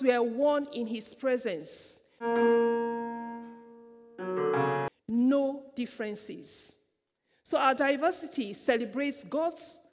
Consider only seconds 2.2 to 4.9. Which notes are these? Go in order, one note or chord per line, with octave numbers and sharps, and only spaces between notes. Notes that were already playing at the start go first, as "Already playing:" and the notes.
Already playing: A#3
A#3
F#3
D3
C#3